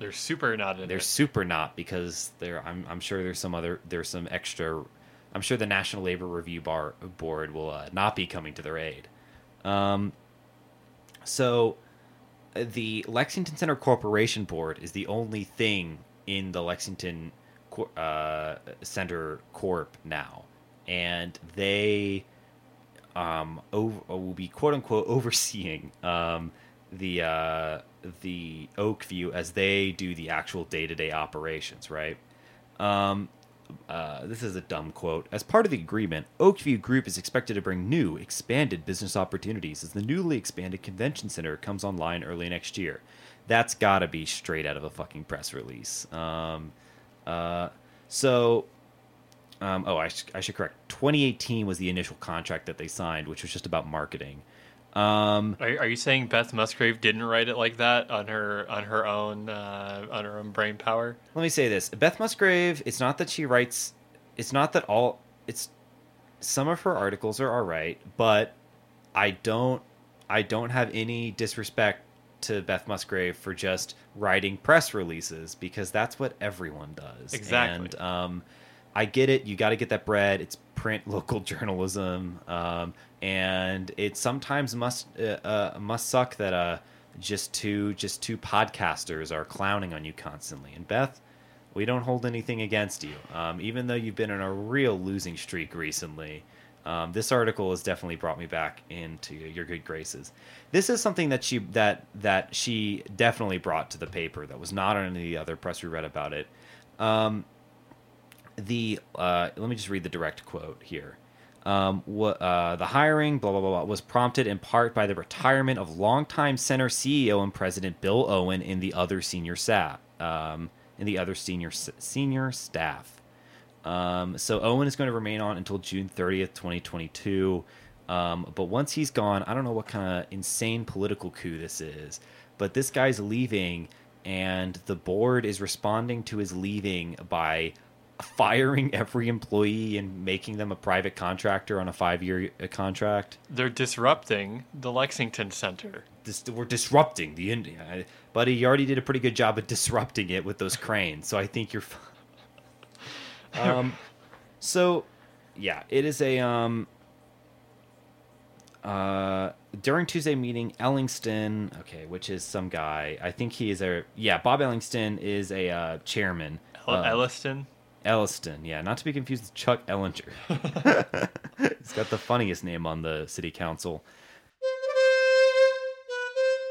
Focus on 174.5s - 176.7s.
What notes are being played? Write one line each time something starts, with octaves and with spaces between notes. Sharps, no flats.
C5
C5
D5
C5
B4
C5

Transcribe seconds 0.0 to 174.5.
They're super not in They're it. super not because there. I'm I'm sure there's some other there's some extra. I'm sure the National Labor Review Bar Board will uh, not be coming to their aid. Um, so the Lexington Center Corporation Board is the only thing in the Lexington uh, Center Corp now, and they um, over, will be quote unquote overseeing um, the uh, the Oakview as they do the actual day to day operations, right? Um, uh, this is a dumb quote. As part of the agreement, Oakview Group is expected to bring new, expanded business opportunities as the newly expanded convention center comes online early next year. That's got to be straight out of a fucking press release. Um, uh, so, um, oh, I, sh- I should correct. 2018 was the initial contract that they signed, which was just about marketing. Um, Are, are you saying Beth Musgrave didn't write it like that on her on her own uh, on her own brain power? let me say this beth musgrave it's not that she writes it's not that all it's some of her articles are all right but i don't i don't have any disrespect to beth musgrave for just writing press releases because that's what everyone does Exactly. and um i get it you got to get that bread it's print local journalism um and it sometimes must uh, uh must suck that uh just two just two podcasters are clowning on you constantly and beth we don't hold anything against you. Um, even though you've been in a real losing streak recently, um, this article has definitely brought me back into your good graces. This is something that she that that she definitely brought to the paper that was not on any of the other press we read about it. Um, the uh, let me just read the direct quote here. Um, what, uh, the hiring, blah, blah, blah, blah, was prompted in part by the retirement of longtime center CEO and president Bill Owen and the other senior staff. Um, and the other senior senior staff. Um, so Owen is going to remain on until June 30th, 2022. Um, but once he's gone, I don't know what kind of insane political coup this is. But this guy's leaving, and the board is responding to his leaving by firing every employee and making them a private contractor on a five-year uh, contract. They're disrupting the Lexington Center. Dis- we're disrupting the India, buddy. You already did a pretty good job of disrupting it with those cranes, so I think you're. F- um, so, yeah, it is a um. Uh, during Tuesday meeting, Ellingston, okay, which is some guy. I think he is a yeah. Bob Ellingston is a uh, chairman. El- Um, Elliston. Elliston, yeah, not to be confused with Chuck Ellinger. He's got the funniest name on the city council.